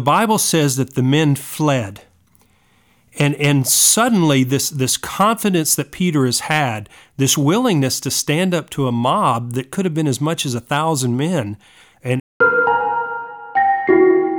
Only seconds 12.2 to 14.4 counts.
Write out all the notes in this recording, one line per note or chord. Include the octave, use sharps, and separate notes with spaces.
A#4 B4 F6
G#5 A#5
G5 A#6
E4 F#4 C7